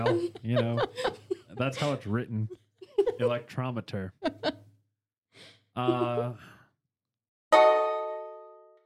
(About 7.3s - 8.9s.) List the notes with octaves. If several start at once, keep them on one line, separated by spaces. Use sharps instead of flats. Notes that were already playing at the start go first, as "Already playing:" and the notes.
F#4 A4 D#5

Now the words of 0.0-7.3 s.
well, you know, that's how it's written. Electrometer. Uh,